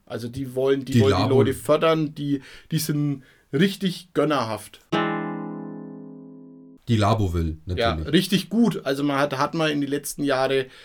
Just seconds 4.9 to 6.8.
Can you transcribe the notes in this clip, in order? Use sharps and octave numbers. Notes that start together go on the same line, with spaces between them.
E3 G#3 C4 D4